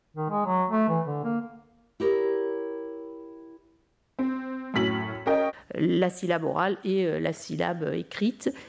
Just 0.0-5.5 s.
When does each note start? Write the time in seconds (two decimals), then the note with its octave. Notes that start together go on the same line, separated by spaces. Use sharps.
0.17 D#3
0.30 G#3
0.46 F#3
0.69 A3
0.89 E3
1.05 D3
1.24 A#3
2.00 E4 G4 A#4 C#5
4.19 C4
4.74 F#2 A2 C#4 B6 F#7
5.26 C#4 A#4 D#5 G5